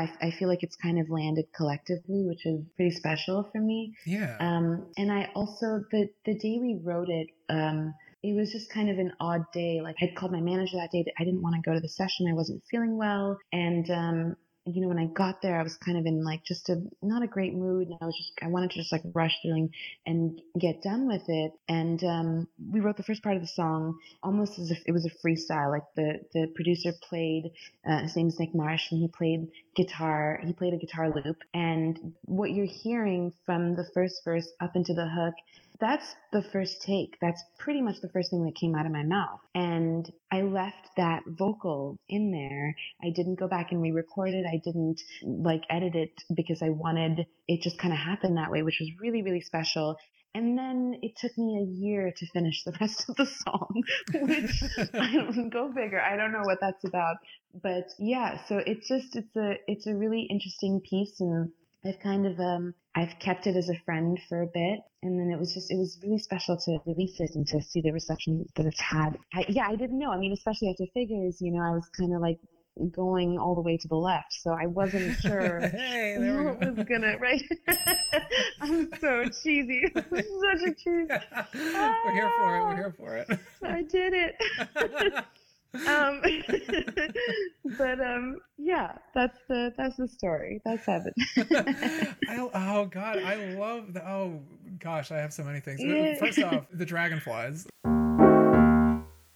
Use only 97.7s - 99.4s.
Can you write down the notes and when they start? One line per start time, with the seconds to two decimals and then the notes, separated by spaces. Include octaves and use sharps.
97.84 D#2
98.18 D#3 A3 C4 F#4
98.53 D#2